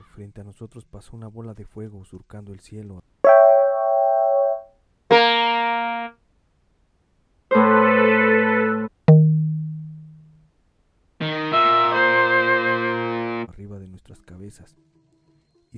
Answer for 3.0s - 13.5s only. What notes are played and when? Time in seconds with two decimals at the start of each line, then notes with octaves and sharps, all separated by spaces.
3.24 C#5 E5 G5
5.11 A#3 A#4
7.51 A2 A4 B4 C5
9.08 D#3
11.21 D#3
11.52 A#2 E5
11.94 C5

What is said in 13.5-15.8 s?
arriba de nuestras cabezas y